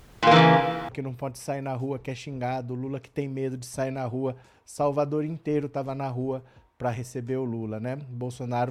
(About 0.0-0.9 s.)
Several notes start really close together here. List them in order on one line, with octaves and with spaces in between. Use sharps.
A#2 A#3 E3 C#3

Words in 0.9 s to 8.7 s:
que não pode sair na rua, que é xingado, o Lula que tem medo de sair na rua. Salvador inteiro estava na rua para receber o Lula, né? Bolsonaro